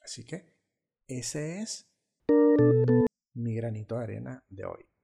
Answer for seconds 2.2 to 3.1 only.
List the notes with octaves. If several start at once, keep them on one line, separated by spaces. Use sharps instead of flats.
D4 A#4
B2 A4
B3 A4